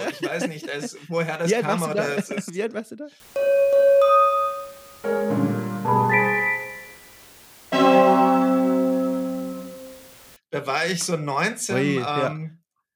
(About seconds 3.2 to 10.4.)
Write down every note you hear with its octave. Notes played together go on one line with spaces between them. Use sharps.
C#5
C#5
D#6
G#3 A#4 C#5
A#2 D3 G3
B2 G3 G#4 A5 B5
G#4 C5 A6 B6 D7
F#3 C4 E5